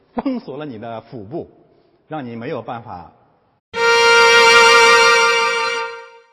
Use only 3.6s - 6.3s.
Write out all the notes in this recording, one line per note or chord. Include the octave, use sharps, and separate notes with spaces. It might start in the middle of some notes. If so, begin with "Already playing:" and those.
A#4 C5 D6 F6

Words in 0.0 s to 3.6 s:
封锁了你的腹部，让你没有办法